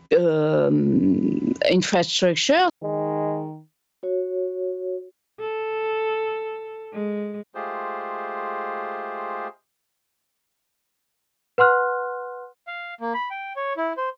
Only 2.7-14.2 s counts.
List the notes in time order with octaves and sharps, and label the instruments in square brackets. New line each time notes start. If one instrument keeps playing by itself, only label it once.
[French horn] D#3 [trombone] G#3
[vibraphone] F#4 C#5
[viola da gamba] A4
G#3
[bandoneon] G#3 A3 F4 G4 G#4 C5
[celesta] B4 F#5 C6 F6 F#6
[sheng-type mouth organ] F5
A#3
B5
G5
C#5
E4
C5